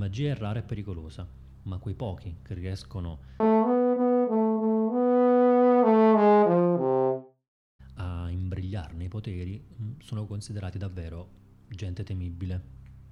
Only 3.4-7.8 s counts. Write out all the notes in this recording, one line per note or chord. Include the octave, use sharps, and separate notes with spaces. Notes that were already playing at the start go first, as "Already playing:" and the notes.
Already playing: A3
B3
B3
A3
A3
B3
A3
G#3
F3
C3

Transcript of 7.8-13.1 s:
a imbrigliarne i poteri mm, sono considerati davvero gente temibile.